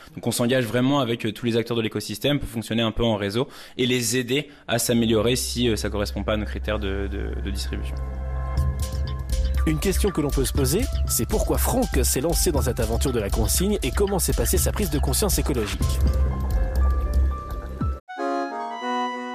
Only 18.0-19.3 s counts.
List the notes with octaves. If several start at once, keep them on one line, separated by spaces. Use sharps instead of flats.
F#5
C#4 F4 G#4 G#5
A#3 D#4 G#4
C#6
B5
B3 F#4
B3 F#4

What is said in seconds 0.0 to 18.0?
Donc on s'engage vraiment avec tous les acteurs de l'écosystème pour fonctionner un peu en réseau et les aider à s'améliorer si ça correspond pas à nos critères de distribution. Une question que l'on peut se poser, c'est pourquoi Franck s'est lancé dans cette aventure de la consigne et comment s'est passée sa prise de conscience écologique.